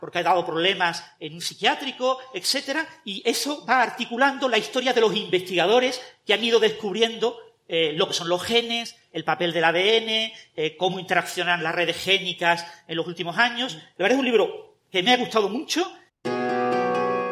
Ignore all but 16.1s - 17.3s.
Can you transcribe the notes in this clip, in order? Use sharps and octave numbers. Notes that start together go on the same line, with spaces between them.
B2 G#4
G4
F#3 G4
G#4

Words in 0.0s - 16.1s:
porque ha dado problemas en un psiquiátrico, etcétera, y eso va articulando la historia de los investigadores que han ido descubriendo eh, lo que son los genes, el papel del ADN, eh, cómo interaccionan las redes génicas en los últimos años. La verdad es un libro que me ha gustado mucho